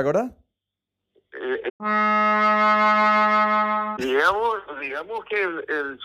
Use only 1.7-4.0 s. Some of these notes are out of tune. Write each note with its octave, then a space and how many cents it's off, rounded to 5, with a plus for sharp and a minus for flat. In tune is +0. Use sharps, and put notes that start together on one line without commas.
G#3 +40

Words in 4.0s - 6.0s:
digamos, digamos que en,